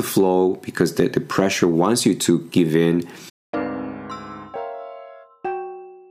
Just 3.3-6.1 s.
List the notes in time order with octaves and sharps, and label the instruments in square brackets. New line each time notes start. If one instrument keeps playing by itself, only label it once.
[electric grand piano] D2 G#2 [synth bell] C4 D#4 B4 [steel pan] A#4 D5 F5
[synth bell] C6 E6
[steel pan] A#4 G5 [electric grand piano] C#5 E5 F5
[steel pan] F#4 G5 [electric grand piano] E7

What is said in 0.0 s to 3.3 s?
the flow because the, the pressure wants you to give in,